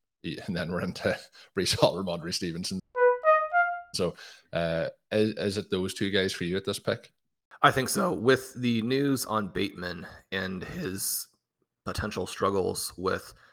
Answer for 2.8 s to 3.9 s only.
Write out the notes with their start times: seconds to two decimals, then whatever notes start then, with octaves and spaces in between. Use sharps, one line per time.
2.96 B4
3.25 D#5
3.53 F5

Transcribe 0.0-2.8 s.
and then we're into Breece Hall, Stevenson.